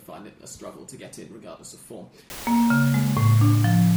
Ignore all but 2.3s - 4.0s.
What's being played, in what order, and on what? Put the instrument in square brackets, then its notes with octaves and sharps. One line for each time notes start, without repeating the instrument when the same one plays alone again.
[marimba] A#3
C#3
G#3
A2
D4
F3